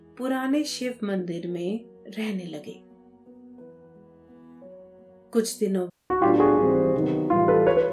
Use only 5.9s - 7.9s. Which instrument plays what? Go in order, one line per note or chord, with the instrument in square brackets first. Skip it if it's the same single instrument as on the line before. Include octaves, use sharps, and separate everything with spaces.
[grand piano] F#4
[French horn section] A2 F#3 B3 D4 [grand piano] F4 G4
[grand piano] F#4 G#4
[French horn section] G#2 E3 G3 C4
C3 D#3 F#3 B3 D#4
[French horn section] A2 E3 G3 [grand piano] F4
[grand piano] A4 B4
B4 C#5
B4